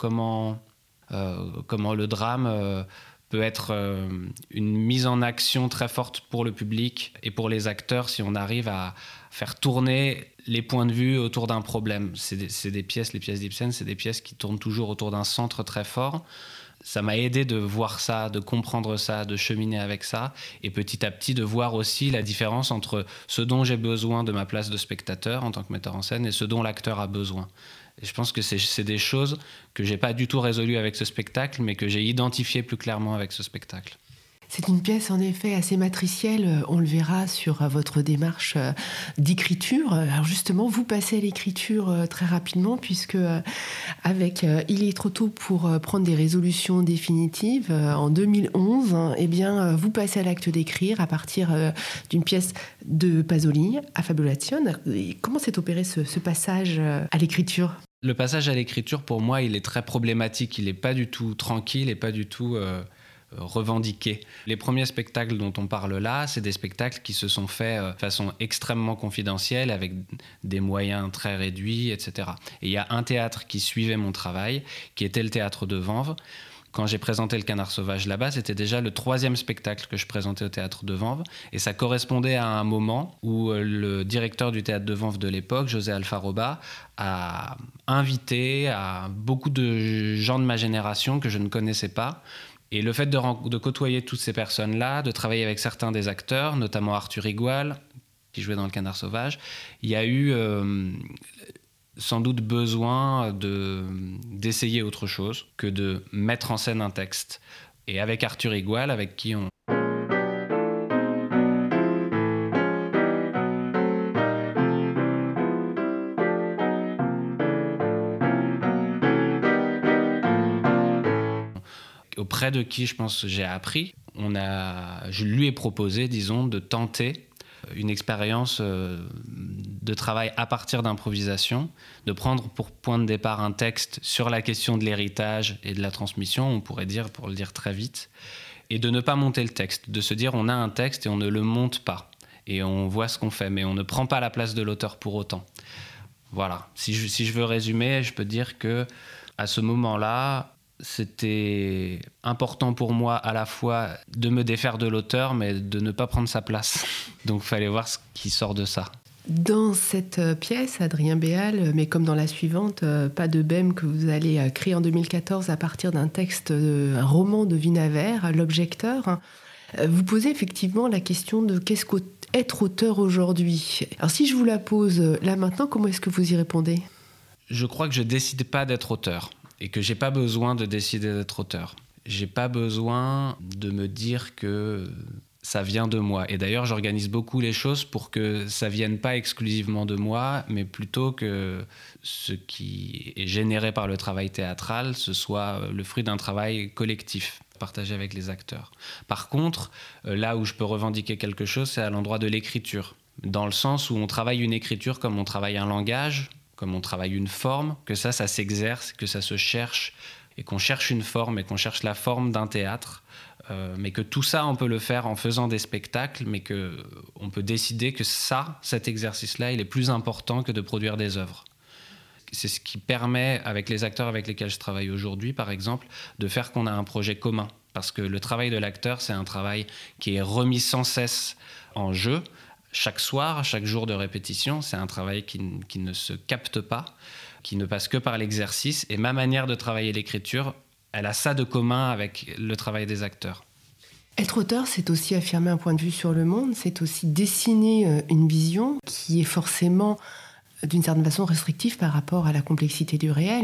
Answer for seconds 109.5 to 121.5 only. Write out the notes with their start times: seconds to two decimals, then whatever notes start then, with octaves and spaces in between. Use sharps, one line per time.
109.68 A#2 F3 G#3 C#4
110.09 B2 F#3 B3 D4 G4
110.49 E3 A3 D4 F4 A4
110.90 B2 G#3 C4 D#4
111.30 B2 F#3 B3 D4
111.71 F3 G#3 C4 E4
112.12 A2 E3 A3
112.52 F3 G#3 C#4
112.93 E3 G3 B3 D#4 G4
113.33 B2 F#3 B3
113.74 F#3 A3 C4
114.14 A#2 G3 A#3 D#4
114.55 C3 F3 A3
114.96 C3 E3 G3 C4
115.36 F3 G#3 B3 E4
115.77 G3 C4 E4
116.18 F3 A3 D4 G4
116.58 F#3 B3 D#4 G#4
116.99 C3 F3 A#3
117.39 C#3 E3 A3 D4
117.79 A2 F3 A3 D4
118.21 C3 F3 A#3 C#4 E4
118.61 B2 F#3 A#3
119.02 C3 E3 A3 C#4 F#4
119.42 D#3 G3 B3 D#4 G4
119.83 D#3 G3 B3 D#4 G4
120.23 A2 F3 A#3
120.64 C3 F3 A#3 D4 F4
121.04 A2 E3 A3 C#4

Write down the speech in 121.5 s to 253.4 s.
auprès de qui je pense j'ai appris, on a, je lui ai proposé, disons, de tenter une expérience euh, de travail à partir d'improvisation, de prendre pour point de départ un texte sur la question de l'héritage et de la transmission, on pourrait dire, pour le dire très vite, et de ne pas monter le texte, de se dire on a un texte et on ne le monte pas et on voit ce qu'on fait, mais on ne prend pas la place de l'auteur pour autant. Voilà. Si je, si je veux résumer, je peux dire que à ce moment-là, c'était important pour moi à la fois de me défaire de l'auteur, mais de ne pas prendre sa place. Donc, il fallait voir ce qui sort de ça. Dans cette euh, pièce, Adrien Béal, mais comme dans la suivante, euh, Pas de Bème, que vous allez euh, créer en 2014 à partir d'un texte, un roman de Vinavert, L'Objecteur, vous posez effectivement la question de qu'est-ce qu'être auteur aujourd'hui. Alors si je vous la pose là maintenant, comment est-ce que vous y répondez? Je crois que je décide pas d'être auteur et que j'ai pas besoin de décider d'être auteur. J'ai pas besoin de me dire que ça vient de moi. Et d'ailleurs, j'organise beaucoup les choses pour que ça vienne pas exclusivement de moi, mais plutôt que ce qui est généré par le travail théâtral, ce soit le fruit d'un travail collectif partagé avec les acteurs. Par contre, euh, là où je peux revendiquer quelque chose, c'est à l'endroit de l'écriture. Dans le sens où on travaille une écriture comme on travaille un langage, comme on travaille une forme, que ça, ça s'exerce, que ça se cherche, et qu'on cherche une forme, et qu'on cherche la forme d'un théâtre, euh, mais que tout ça, on peut le faire en faisant des spectacles, mais que on peut décider que ça, cet exercice-là, il est plus important que de produire des œuvres c'est ce qui permet, avec les acteurs avec lesquels je travaille aujourd'hui, par exemple, de faire qu'on a un projet commun. Parce que le travail de l'acteur, c'est un travail qui est remis sans cesse en jeu. Chaque soir, chaque jour de répétition, c'est un travail qui, qui, ne se capte pas, qui ne passe que par l'exercice. Et ma manière de travailler l'écriture, elle a ça de commun avec le travail des acteurs. Être auteur, c'est aussi affirmer un point de vue sur le monde, c'est aussi dessiner euh, une vision qui est forcément d'une certaine façon restrictif par rapport à la complexité du réel.